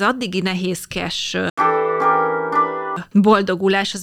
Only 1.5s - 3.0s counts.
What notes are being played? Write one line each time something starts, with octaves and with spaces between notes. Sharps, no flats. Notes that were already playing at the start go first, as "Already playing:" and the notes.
E3 D4 G4 A4
C#4 G4 A#4
D4 B4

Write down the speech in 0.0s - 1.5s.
addigi nehézkes